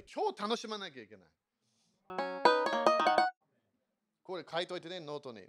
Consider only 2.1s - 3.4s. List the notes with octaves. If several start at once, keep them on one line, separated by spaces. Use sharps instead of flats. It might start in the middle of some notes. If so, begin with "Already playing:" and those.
Already playing: F#3
C#4
D#4 B4
C#5
A#3
D#5
D#3
F#5
F#5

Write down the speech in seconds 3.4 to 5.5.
これ書いといてね、ノートに。